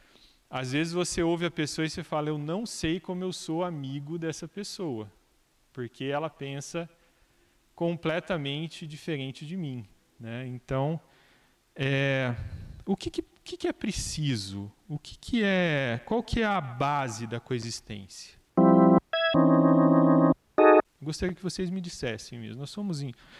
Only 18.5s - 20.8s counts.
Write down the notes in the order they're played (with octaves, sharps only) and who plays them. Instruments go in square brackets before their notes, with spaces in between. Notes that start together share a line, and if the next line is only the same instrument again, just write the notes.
[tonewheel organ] F3 G3 C4 E4
E5 G#6
E3 C4 C#4 D#4
D#4 F#4 G#4 A4 D#5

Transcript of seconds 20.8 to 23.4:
Eu gostaria que vocês me dissessem mesmo. Nós somos em,